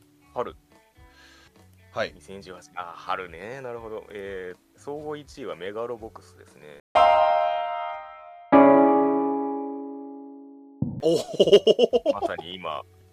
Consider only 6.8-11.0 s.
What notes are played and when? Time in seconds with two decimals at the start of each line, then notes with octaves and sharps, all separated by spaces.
6.95 D#5 F5 G5 A#5 C6 E6
8.52 C#4 E4 G#4 D5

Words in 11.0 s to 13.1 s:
おおまさに今